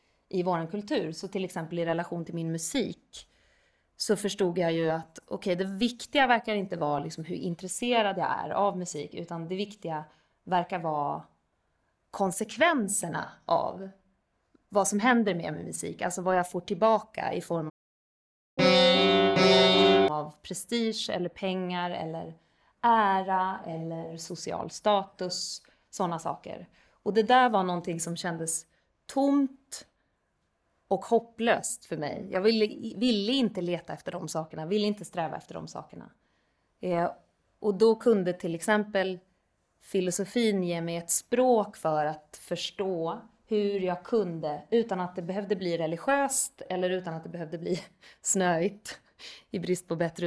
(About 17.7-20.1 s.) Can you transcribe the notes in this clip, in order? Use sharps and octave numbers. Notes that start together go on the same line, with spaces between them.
F#3 C4
G2
C3 F#3
G2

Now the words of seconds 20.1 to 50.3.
av prestige eller pengar eller ära eller social status, sådana saker. Och det där var någonting som kändes tomt och hopplöst för mig. Jag ville, ville inte leta efter de sakerna, ville inte sträva efter de sakerna. Eh, och då kunde till exempel filosofin ge mig ett språk för att förstå hur jag kunde, utan att det behövde bli religiöst eller utan att det behövde bli snöigt, i brist på bättre